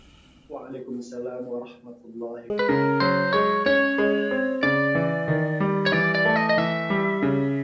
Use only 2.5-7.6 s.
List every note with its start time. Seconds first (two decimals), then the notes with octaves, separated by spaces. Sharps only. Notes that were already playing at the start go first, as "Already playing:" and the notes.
Already playing: G#3
2.59 B4
2.68 C#3 A#4
3.00 F#3 C5
3.33 G#3 C#5
3.66 C#4 C#5
3.98 G#3
4.31 C4
4.63 C#3 D5
4.95 E3
5.28 D#3
5.60 G3
5.86 C#5
5.92 E3 D5
6.15 D5
6.25 A3
6.36 D#5
6.49 D#5
6.57 E3 E5
6.90 G3
7.22 C#3